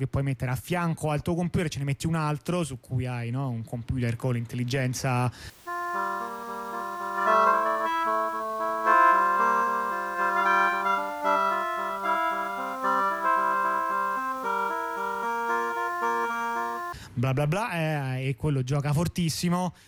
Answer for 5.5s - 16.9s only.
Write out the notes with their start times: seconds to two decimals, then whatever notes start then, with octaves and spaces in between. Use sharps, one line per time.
5.66 F4
5.93 G3
6.20 A#3
6.47 G3
6.72 F4
6.99 G3
7.17 D5
7.26 A3 E5
7.46 C5
7.52 E4
7.65 D5
7.79 E4
7.85 E5
8.06 A3
8.32 A3
8.59 E4
8.86 F4 C5
9.12 G3
9.39 A#3
9.65 G3
9.91 F4
10.18 G3
10.36 F5
10.45 F4 G5
10.71 G3
10.85 F5
10.97 D4
11.24 G3 E5
11.51 F4
11.77 G3
12.03 E4 F5
12.31 G3
12.57 C4
12.83 G3 D5
13.11 E4
13.24 C5
13.37 G3
13.64 E4
13.89 G3
14.16 C4
14.43 G3 A#4
14.69 E4
14.96 G3
15.22 A#3
15.49 F4
15.76 F4
16.02 A#3 A#4
16.29 A#3
16.55 F4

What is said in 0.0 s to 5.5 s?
che puoi mettere a fianco al tuo computer ce ne metti un altro su cui hai no, un computer con l'intelligenza